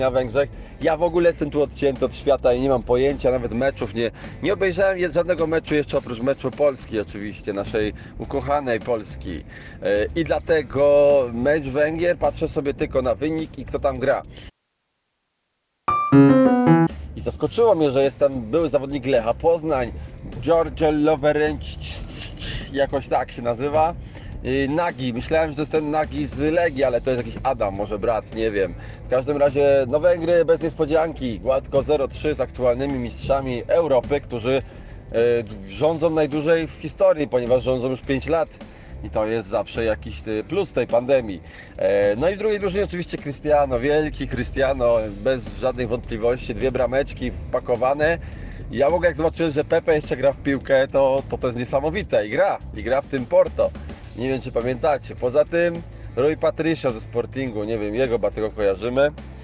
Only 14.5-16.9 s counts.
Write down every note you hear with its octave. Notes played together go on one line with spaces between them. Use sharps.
D6
C#3
C4
B3
E3